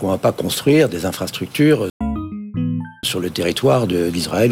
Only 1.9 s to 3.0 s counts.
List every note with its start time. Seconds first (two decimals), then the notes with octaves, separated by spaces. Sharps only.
2.00 C#2 A3 C#4 F5 B5
2.16 F#2 D#4 D#6
2.32 G#3
2.54 G#2 E3 B3
2.80 A5 G6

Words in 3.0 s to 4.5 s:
sur le territoire d'Israël